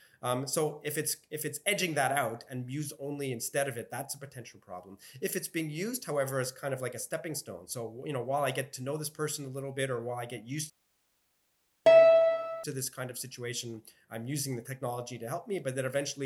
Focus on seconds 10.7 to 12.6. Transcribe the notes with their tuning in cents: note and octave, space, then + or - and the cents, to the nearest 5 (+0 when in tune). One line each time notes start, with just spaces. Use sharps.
E5 -5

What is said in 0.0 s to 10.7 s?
um, so if it's if it's edging that out and used only instead of it, that's a potential problem. If it's being used, however, as kind of like a stepping stone, so you know, while I get to know this person a little bit, or while I get used